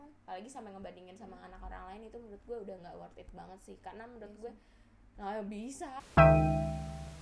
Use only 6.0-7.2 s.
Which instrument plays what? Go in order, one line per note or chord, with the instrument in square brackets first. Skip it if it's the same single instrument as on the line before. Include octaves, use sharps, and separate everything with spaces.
[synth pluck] C#2 D#3 E5 G5 D#7